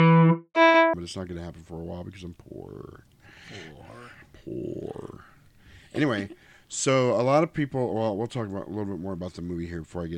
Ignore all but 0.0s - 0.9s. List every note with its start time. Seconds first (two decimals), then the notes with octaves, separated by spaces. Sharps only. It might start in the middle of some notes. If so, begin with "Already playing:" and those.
Already playing: E3
0.56 E4